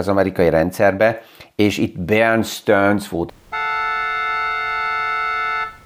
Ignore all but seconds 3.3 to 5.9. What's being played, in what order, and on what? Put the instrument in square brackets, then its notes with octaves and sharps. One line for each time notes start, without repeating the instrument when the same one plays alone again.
[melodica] A4 F5 F#5 A5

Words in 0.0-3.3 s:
az amerikai rendszerbe, és itt Bear Stearns volt